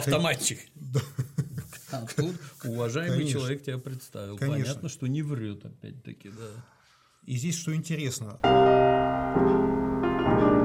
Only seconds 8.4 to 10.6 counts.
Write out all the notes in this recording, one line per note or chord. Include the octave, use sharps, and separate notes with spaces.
C2 C3 G3 F5
D#5
C2 C3 F3 G#3
F4
F4
C2 A#2 F3 G#3 D#4
D4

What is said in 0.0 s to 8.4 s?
Автоматчик. Да. А тут уважаемый Конечно. человек тебя представил. Конечно. Понятно, что не врет опять-таки, да. И здесь что интересно,